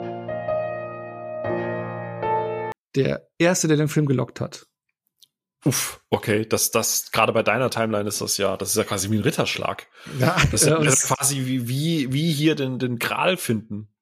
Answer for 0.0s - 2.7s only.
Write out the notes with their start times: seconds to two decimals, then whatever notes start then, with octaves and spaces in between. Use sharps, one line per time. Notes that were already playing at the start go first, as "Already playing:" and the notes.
Already playing: A#2 F3 F5
0.28 D#5
0.48 D#5
1.44 A#2 D#5
1.50 F3
2.23 A4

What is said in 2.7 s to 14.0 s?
der Erste, der den Film gelockt hat. Uff, okay, das, das, gerade bei deiner Timeline ist das ja, das ist ja quasi wie ein Ritterschlag. Ja, das ist ja, das ist quasi wie, wie, wie hier den, den Gral finden.